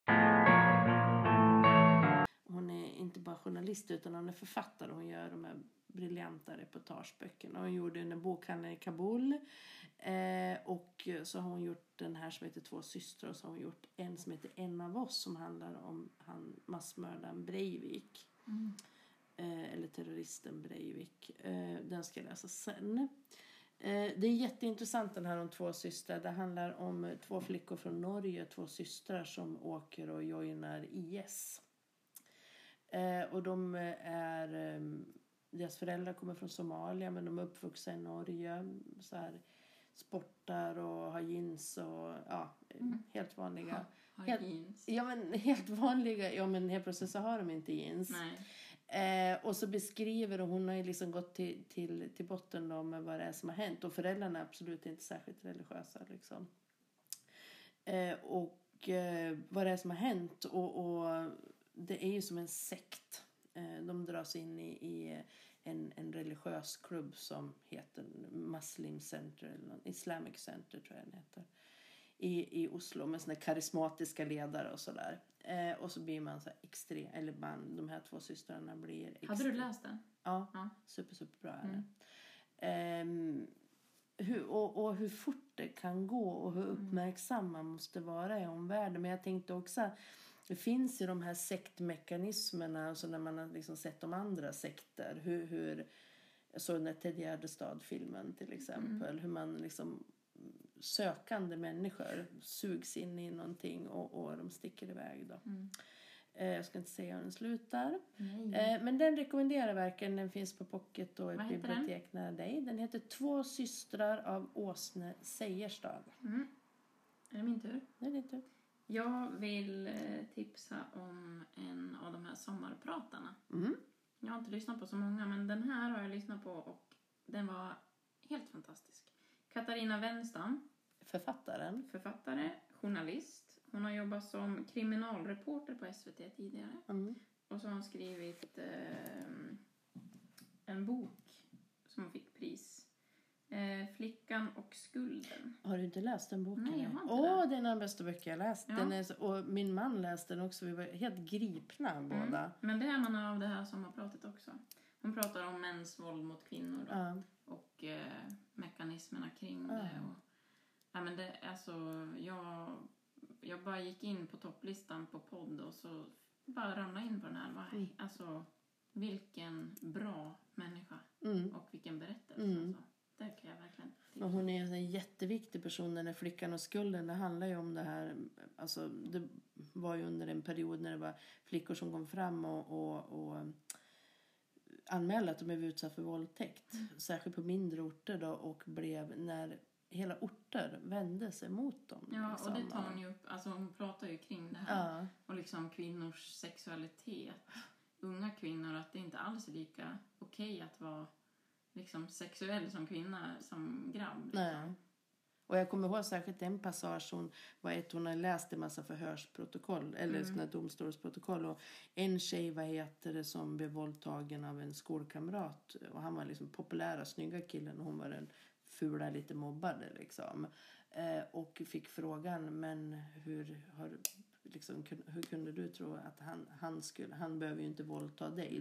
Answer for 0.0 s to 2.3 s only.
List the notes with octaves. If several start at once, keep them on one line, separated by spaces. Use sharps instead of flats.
A2 F3 G#3 B3
A#2 F3 A#3 C#5
A#2 F3 A#3
A2 E3 A3
A2 E3 A3 C#5
D3 F#3 A#3